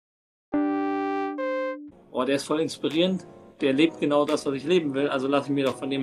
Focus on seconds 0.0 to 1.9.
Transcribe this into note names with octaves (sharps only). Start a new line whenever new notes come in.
D4 G4
C5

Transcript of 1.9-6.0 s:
oh, der ist voll inspirierend, der lebt genau das, was ich leben will, also lass ich mir doch von dem